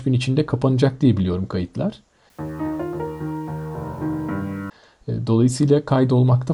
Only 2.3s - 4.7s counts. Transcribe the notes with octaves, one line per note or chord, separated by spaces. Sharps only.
D#2
D#4
D#3
F4
D#2
A#4
D#3
D#2
F1
D#3
G2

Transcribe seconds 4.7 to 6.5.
E, Dolayısıyla kaydolmakta